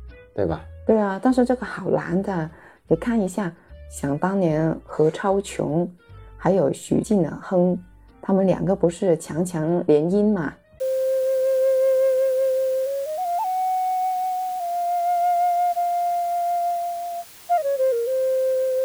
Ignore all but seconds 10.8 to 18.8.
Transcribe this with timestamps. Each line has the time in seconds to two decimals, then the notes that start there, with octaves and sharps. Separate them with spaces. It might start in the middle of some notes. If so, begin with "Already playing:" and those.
Already playing: C5
12.86 C#5
13.06 D#5
13.18 F#5
13.25 F5
13.39 A5
13.44 F#5
14.60 F5
15.75 F5
17.49 F5
17.58 D#5
17.63 C#5
17.78 C5
17.92 A#4
18.07 C5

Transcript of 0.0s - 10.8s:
对吧？对啊，但是这个好难的，你看一下，想当年何超琼还有许晋亨，他们两个不是强强联姻嘛？